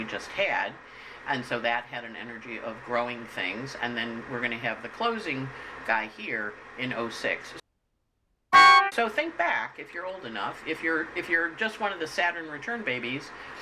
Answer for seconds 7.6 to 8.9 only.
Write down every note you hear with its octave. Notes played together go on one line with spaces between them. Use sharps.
F#4 G4 C#6